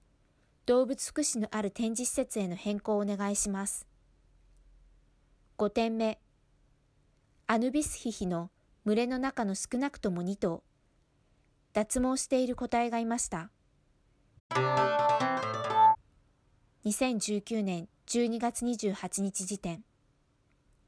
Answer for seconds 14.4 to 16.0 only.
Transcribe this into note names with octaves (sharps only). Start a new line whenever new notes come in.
E4
C3 D4
A3
A3
A3
E3 C4
C5
A2
D5
A2
A4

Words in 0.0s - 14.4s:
動物福祉のある展示施設への変更をお願いします。5点目。アヌビスヒヒの 群れの中の少なくとも2頭。脱毛している個体がいました。